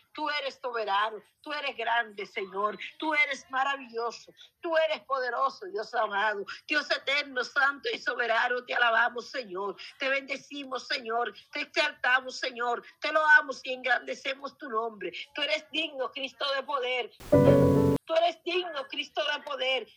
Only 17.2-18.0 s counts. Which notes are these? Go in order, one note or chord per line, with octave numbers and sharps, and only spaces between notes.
G1 F#2 C#3 B4 D5
A4 C#5
B4
A4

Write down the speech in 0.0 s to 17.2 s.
Tú eres soberano, tú eres grande, Señor. Tú eres maravilloso, tú eres poderoso, Dios amado. Dios eterno, santo y soberano, te alabamos, Señor. Te bendecimos, Señor. Te exaltamos, Señor. Te lo amos y engrandecemos tu nombre. Tú eres digno, Cristo de poder.